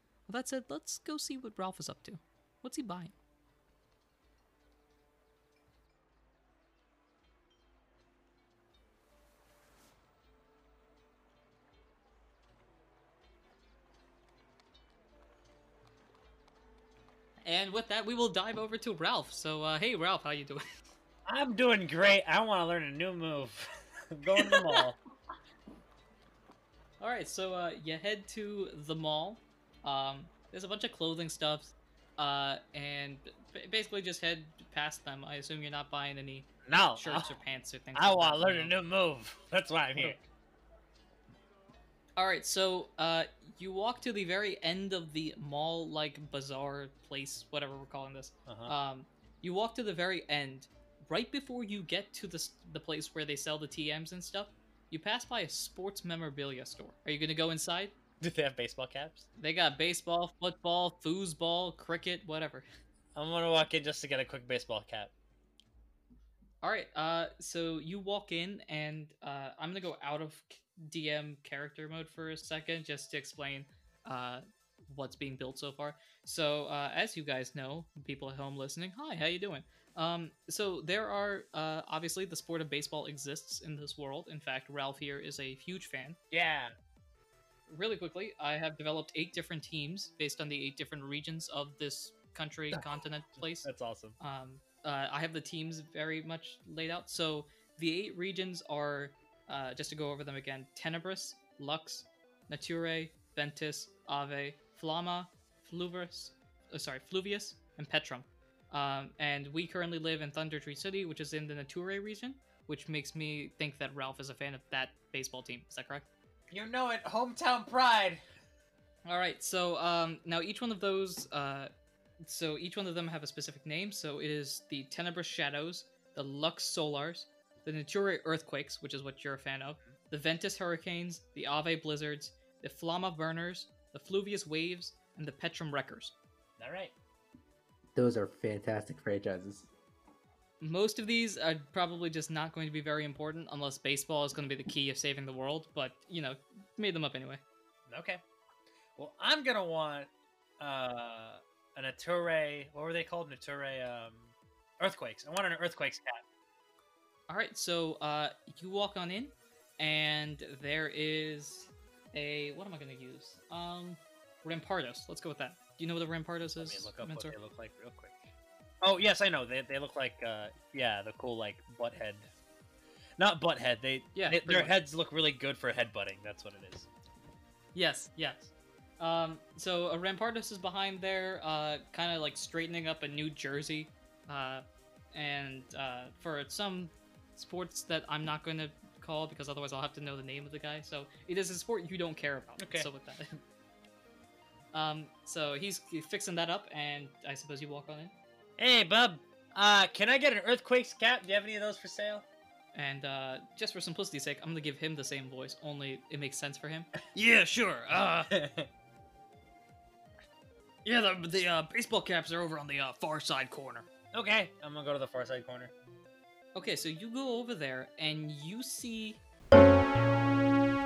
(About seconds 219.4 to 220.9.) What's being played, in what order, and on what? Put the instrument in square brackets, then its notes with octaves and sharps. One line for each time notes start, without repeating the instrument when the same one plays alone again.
[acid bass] F#2 [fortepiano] F#3 A3 C4 [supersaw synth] C#4 [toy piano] C#5
[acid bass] A#2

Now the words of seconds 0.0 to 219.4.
With that said, let's go see what Ralph is up to. What's he buying? And with that, we will dive over to Ralph. So, uh, hey, Ralph, how you doing? I'm doing great. I want to learn a new move. I'm going to the mall. All right, so uh, you head to the mall. Um, there's a bunch of clothing stuff, uh, and b- basically just head past them. I assume you're not buying any No, shirts I, or pants or things. I like want to learn a new move. That's why I'm here. All right, so uh, you walk to the very end of the mall-like bazaar place, whatever we're calling this. Uh-huh. Um, you walk to the very end, right before you get to the the place where they sell the TMs and stuff. You pass by a sports memorabilia store. Are you gonna go inside? Do they have baseball caps? They got baseball, football, foosball, cricket, whatever. I'm gonna walk in just to get a quick baseball cap. All right, uh, so you walk in, and uh, I'm gonna go out of DM character mode for a second, just to explain uh, what's being built so far. So, uh, as you guys know, people at home listening, hi, how you doing? Um, so there are uh, obviously the sport of baseball exists in this world. In fact, Ralph here is a huge fan. Yeah. Really quickly, I have developed eight different teams based on the eight different regions of this country, continent, place. That's awesome. Um, uh, I have the teams very much laid out. So the eight regions are, uh, just to go over them again: Tenebris, Lux, Nature, Ventus, Ave, Flama, Fluvius, uh, sorry, Fluvius, and Petrum. Um, and we currently live in Thunder Tree City, which is in the Nature region, which makes me think that Ralph is a fan of that baseball team. Is that correct? You know it, hometown pride. All right. So um, now each one of those, uh, so each one of them have a specific name. So it is the Tenebrous Shadows, the Lux Solars, the Nature Earthquakes, which is what you're a fan of, the Ventus Hurricanes, the Ave Blizzards, the Flama Burners, the Fluvius Waves, and the Petrum Wreckers. All right. Those are fantastic franchises. Most of these are probably just not going to be very important unless baseball is going to be the key of saving the world. But you know, made them up anyway. Okay. Well, I'm gonna want uh, a Nature. What were they called? Nature um, earthquakes. I want an earthquakes cap. All right, so uh, you walk on in, and there is a what am I going to use? Um, Rampardos. Let's go with that. Do you know what a Rampardos is? Let me look up Mentor? what they look like real quick. Oh yes, I know. They they look like uh, yeah, the cool like butt head. Not butt head. They Yeah, they- their much. heads look really good for headbutting. That's what it is. Yes, yes. Um, so a Rampardos is behind there, uh, kind of like straightening up a New Jersey, uh, and uh, for some sports that I'm not going to call because otherwise I'll have to know the name of the guy. So it is a sport you don't care about. Okay. So with that. Um, so he's he's fixing that up, and I suppose you walk on in. Hey, bub. Uh, can I get an earthquakes cap? Do you have any of those for sale? And uh, just for simplicity's sake, I'm gonna give him the same voice. Only it makes sense for him. Yeah, sure. Uh, Yeah, the the uh, baseball caps are over on the uh, far side corner. okay. I'm gonna go to the far side corner. Okay, so you go over there and you see